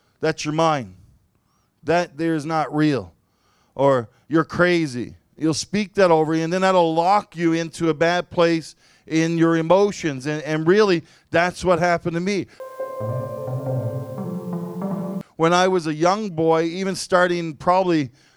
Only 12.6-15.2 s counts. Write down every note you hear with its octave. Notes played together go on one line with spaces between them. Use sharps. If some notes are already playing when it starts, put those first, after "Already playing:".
Already playing: C5
C5
A2
C3 D5
C5
A4
C3
C5
D5
C3 C5
A2
C3
A4
G3
F3 A4
F3
G3 D5
F3
G3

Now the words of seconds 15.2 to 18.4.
When I was a young boy, even starting probably,